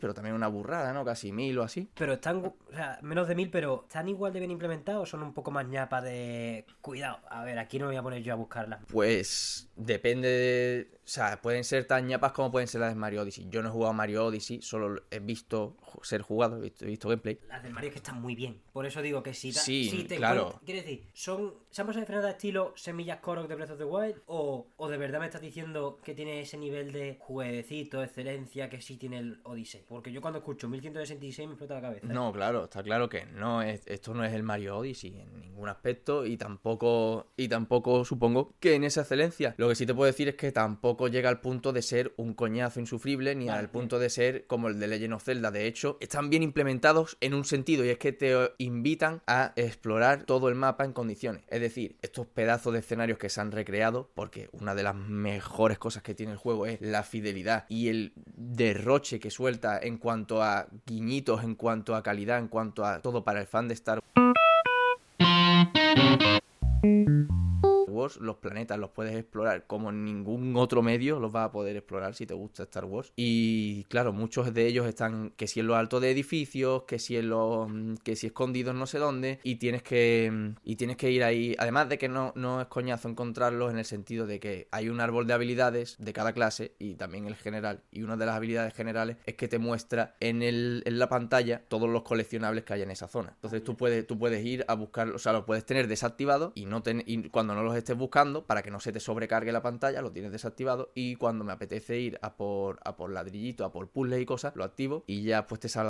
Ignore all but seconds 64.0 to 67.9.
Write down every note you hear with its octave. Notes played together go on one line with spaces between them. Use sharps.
B3
E5
B4
F3 C6
D#4
C3 C#4
D#4 C5
B1
G#3
D3
F2
G4